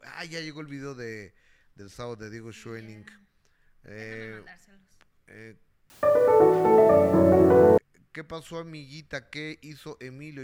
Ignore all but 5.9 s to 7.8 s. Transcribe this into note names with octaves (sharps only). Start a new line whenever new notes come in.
D5
B4
A4
E3 F#4
A3 A4
E5
F#2 D5
F#2 E4
F#4
E3
B4
A3